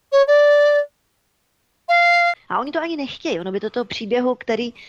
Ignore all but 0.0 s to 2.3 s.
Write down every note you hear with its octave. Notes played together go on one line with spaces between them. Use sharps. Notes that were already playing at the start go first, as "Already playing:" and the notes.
C#5
D5
F5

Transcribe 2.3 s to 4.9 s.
A oni to ani nechtějí, ono by to toho příběhu, který,